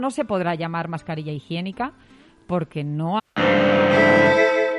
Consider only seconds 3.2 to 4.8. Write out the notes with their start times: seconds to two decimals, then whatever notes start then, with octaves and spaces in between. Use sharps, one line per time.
3.38 C#2 G2 C5
3.90 E4 A4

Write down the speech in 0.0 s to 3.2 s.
no se podrá llamar mascarilla higiénica porque no